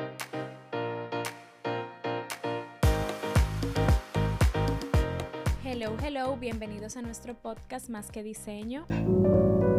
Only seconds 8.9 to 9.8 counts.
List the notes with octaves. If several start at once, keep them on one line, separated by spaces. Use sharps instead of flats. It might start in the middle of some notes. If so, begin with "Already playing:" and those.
Already playing: A1
G2 F#3
D5
A1 C#5
F#3 B4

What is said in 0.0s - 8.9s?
Hello, hello, bienvenidos a nuestro podcast Más que Diseño.